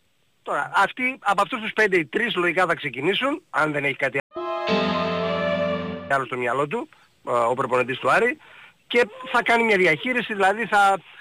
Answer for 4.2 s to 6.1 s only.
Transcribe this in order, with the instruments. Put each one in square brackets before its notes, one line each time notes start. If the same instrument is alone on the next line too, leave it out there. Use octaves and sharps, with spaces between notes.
[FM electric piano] F4 [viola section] D#5 G#5 C6 [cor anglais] E5
[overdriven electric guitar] F#2 F3 [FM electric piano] G3 B3 A4
[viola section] D5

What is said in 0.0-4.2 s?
Τώρα, αυτοί, από αυτούς τους πέντε οι τρεις λογικά θα ξεκινήσουν, αν δεν έχει κάτι